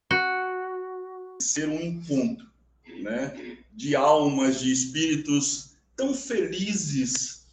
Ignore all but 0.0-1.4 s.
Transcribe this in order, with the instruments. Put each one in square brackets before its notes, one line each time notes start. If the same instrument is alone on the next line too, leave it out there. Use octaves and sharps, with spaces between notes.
[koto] F#4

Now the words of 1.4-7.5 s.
ser um encontro, né, de almas, de espíritos tão felizes,